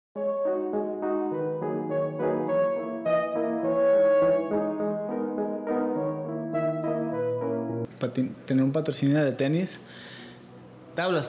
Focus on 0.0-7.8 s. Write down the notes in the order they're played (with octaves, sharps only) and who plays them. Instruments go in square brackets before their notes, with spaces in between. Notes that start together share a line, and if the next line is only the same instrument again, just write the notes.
[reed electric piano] G#3 [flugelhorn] C#5
[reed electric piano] D#4 F#4
G#3
D#4 F#4
[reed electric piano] D#3 [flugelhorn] B4
[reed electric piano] F#3 A#3 D#4 G#4
[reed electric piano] D#3 [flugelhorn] C#5
[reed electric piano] F#3 A#3 D#4 G#4 [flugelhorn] B4
[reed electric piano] E3 [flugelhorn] C#5
[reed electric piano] A#3 E4
[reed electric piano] E3 [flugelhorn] D#5
[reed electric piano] A#3 E4
[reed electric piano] E3 [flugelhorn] C#5
[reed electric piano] G#3 D#4
E3
G#3 D#4
G#3
B3 D#4 A#4
G#3
B3 D#4 A#4
[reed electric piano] D#3 [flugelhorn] C#5
[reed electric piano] A#3 E4
[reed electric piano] D#3 [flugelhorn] E5
[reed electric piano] A#3 E4 [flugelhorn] D#5
[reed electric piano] A#2 [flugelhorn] B4
[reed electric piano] A#3 C#4 E4 A#4
A#2